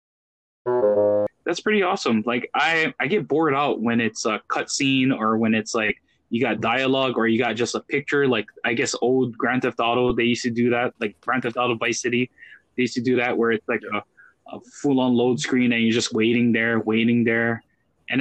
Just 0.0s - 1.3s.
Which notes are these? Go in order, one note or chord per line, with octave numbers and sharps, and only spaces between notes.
B2
G#2
G#2